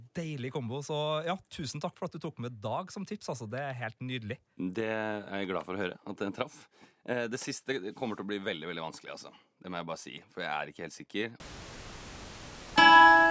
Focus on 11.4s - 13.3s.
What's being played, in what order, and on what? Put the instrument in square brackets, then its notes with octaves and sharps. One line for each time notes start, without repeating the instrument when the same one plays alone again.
[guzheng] E4 [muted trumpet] G#5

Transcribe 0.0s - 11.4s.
deilig kombo. Så ja, tusen takk for at du tok med Dag som tips. altså Det er helt nydelig. Det er jeg glad for å høre, at den traff. Eh, Det siste kommer til å bli veldig veldig vanskelig, altså. Det må jeg bare si. For jeg er ikke helt sikker.